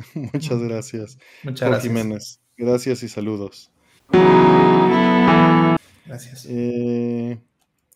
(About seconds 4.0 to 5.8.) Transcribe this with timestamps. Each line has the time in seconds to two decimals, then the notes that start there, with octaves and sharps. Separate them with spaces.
4.13 C#3 E3 F#3 B3 D#4 G#4
4.89 F#3 B3 E4 A4
5.27 E3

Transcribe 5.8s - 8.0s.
Gracias. Eh,